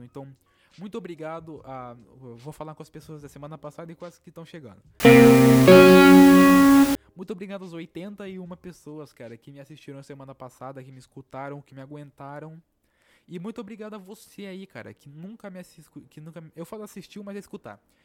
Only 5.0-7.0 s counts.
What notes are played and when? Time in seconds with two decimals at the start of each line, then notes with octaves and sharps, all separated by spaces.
5.05 C3 A#3
5.68 F#3 C#4 C#5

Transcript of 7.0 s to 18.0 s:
Muito obrigado às 81 pessoas, cara, que me assistiram semana passada, que me escutaram, que me aguentaram. E muito obrigado a você aí, cara, que nunca me assistiu. Que nunca, eu falo assistiu, mas é escutar.